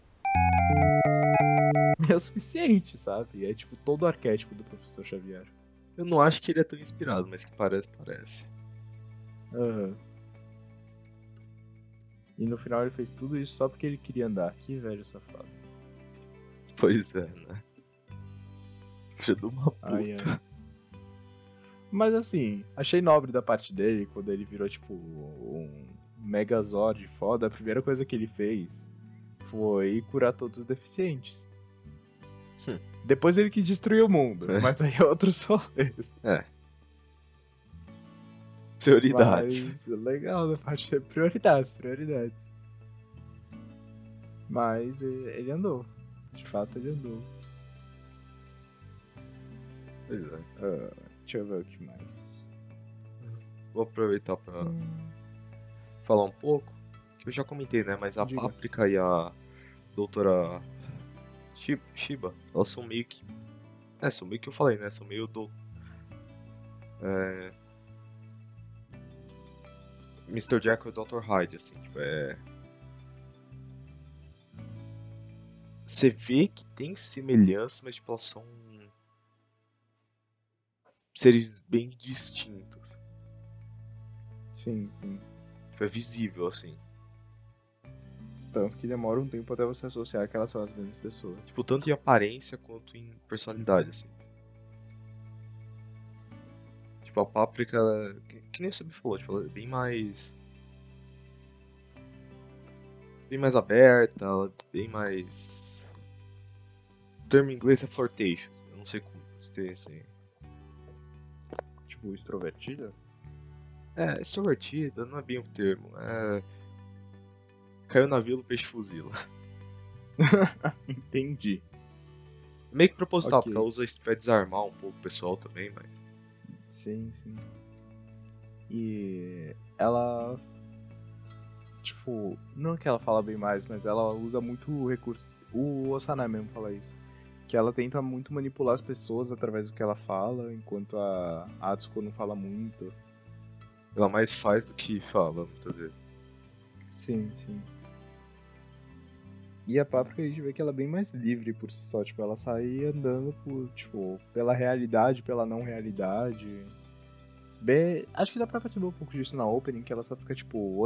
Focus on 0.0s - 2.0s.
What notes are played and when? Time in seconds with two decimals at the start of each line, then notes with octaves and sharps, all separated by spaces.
0.25 G5
0.35 F2 F#5 G#5
0.53 G#5
0.58 F5 G5
0.70 D3
0.77 G5
0.82 E5 F#5
1.05 D3 D#5 F5
1.23 E5 F#5
1.34 G#5
1.40 D3 F5 G5
1.57 E5 F#5
1.75 E5 F#5